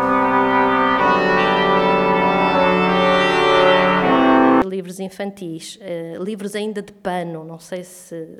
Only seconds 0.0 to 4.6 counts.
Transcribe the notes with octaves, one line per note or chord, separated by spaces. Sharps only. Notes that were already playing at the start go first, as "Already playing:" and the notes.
Already playing: C3 G3 B3
G4
F#2 D3 G3 B3 F#4
G4
A4
A4
F#2 D3 F#3
G4
C3 E3 A3 C4 F#4